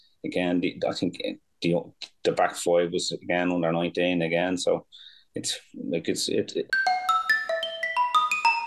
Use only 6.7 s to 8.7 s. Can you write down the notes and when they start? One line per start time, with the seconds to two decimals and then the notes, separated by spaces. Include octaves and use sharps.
6.73 G6
6.87 F#5
7.09 E6
7.30 A6
7.49 E5
7.63 G7
7.83 B6
7.97 B5
8.15 D#6
8.31 D#7
8.45 A#5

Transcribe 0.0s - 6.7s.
again, the, I think the the back five was again under nineteen again. So it's like it's it,